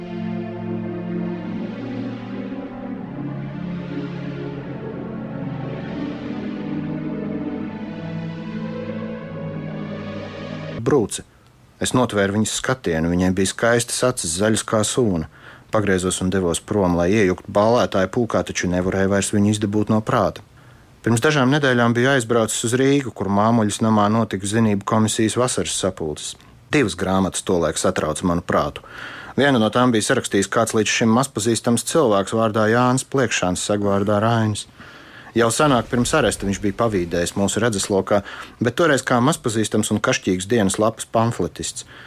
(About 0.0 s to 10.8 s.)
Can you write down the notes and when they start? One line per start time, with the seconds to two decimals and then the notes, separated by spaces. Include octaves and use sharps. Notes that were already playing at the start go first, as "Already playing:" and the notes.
Already playing: A2 F3 A3 F4
0.57 D#4
1.35 A#2 G3 B3 C#4
1.74 C4
2.13 C#4
2.52 C4
2.90 F2 C#3 F3 G#3 D4
3.68 C#4
4.07 C#4
4.46 F2 C3 D#3 F#3 A3
4.84 C#4
5.24 C4
5.62 D4
6.01 F#2 D#3 G#3 B3
6.40 D#4
6.79 A4
7.56 G#2 E3 A3 B4
8.34 C5
8.74 C#5
9.12 G2 D#3 G#3 B3 C#5
9.51 D5
9.90 D#5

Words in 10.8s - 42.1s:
brūci. Es notvēru viņas skatienu, viņai bija skaistas acis, zaļas kā sūna. Pagriezos un devos prom, lai iejuktu ballētāju pulkā, taču nevarēju vairs viņu izdabūt no prāta. Pirms dažām nedēļām biju aizbraucis uz Rīgu, kur māmuļas namā notika zinību komisijas vasaras sapulces. Divas grāmatas tolaik satrauca manu prātu. Viena no tām bija sarakstījis kāds līdz šim mazpazīstams cilvēks vārdā Jānis Pliekšāns, sagvārdā Rainis. Jau senāk pirms aresta viņš bija pavīdējis mūsu redzeslokā, bet toreiz kā mazpazīstams un kašķīgs dienas lapas pamfletists.